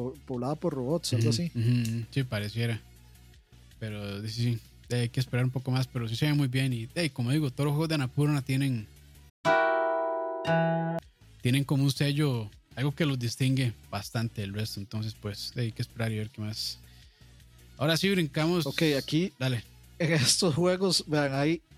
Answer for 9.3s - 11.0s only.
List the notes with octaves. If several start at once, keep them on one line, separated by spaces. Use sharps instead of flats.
E4 F#4 G4 A#4
E3 A#5